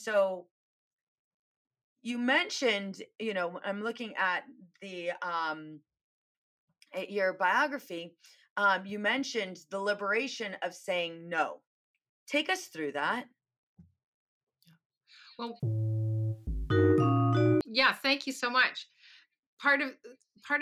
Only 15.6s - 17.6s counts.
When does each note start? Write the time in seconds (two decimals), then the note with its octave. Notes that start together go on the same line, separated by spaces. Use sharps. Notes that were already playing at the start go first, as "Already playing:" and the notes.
15.63 A2
16.47 G#1
16.70 G2 D#4 F#4 A#4
16.98 A#2 C#4 F5 D#6
17.33 D#4 F#4 D5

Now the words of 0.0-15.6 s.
so you mentioned, you know, I'm looking at the, um, at your biography, um, you mentioned the liberation of saying no. Take us through that. Well,